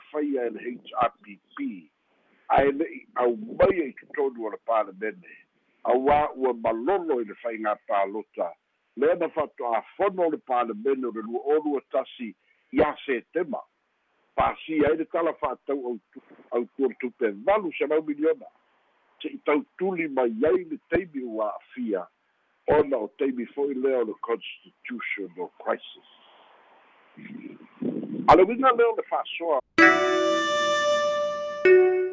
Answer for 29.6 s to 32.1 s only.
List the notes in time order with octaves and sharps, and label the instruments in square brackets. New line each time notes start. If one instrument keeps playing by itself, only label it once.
[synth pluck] E4 F#4 [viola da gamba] D5
[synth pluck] F#4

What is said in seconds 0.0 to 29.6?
faia e le hrpp ae le'i aumai ai totonu o le palemene auā ua malolo i le faigā palota lea na fa'ato'afono o le palemene o le lua olua tasi iā setema pasi ai le tala fa'atau autua le tupe valu selau miliona. Se'i tautuli mai ai le taimi ua a'afia ona o taimi fo'i lea o le constitutional crisis. A le uiga lea o le fa'asoa